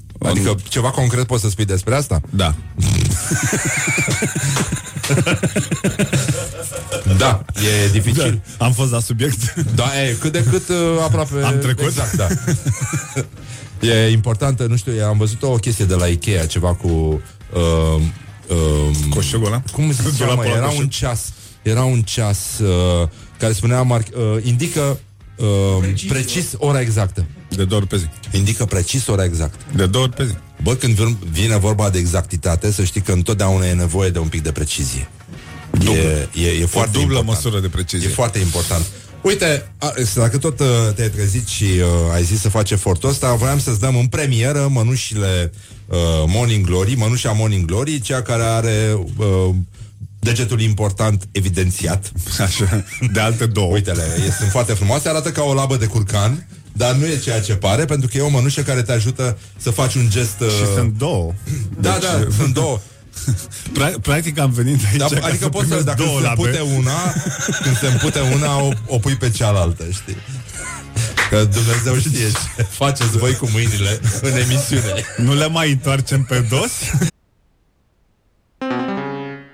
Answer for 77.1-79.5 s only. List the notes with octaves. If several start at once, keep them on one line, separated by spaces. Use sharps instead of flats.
C4
B2
C4
G3
C#3